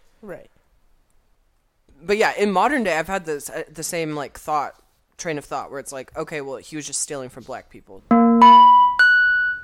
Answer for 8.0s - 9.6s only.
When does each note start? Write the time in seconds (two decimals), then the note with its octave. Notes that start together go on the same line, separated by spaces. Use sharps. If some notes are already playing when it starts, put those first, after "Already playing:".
8.11 A#3
8.42 B5
8.99 F#6